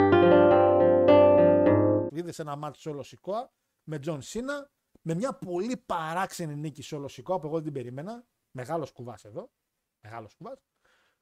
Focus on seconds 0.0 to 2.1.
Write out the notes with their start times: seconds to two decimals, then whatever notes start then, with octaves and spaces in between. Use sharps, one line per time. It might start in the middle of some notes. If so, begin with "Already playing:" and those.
Already playing: G2 G4
0.12 F4
0.22 F3
0.31 D4
0.51 G2 C4
0.80 F3
1.08 G2 D4
1.38 F3
1.66 G#2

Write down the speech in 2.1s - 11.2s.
Είδες ένα match solo Σικόα με John Cena με μια πολύ παράξενη νίκη Solo Sikoa που εγώ δεν την περίμενα. Μεγάλος κουβάς εδώ. Μεγάλος κουβάς.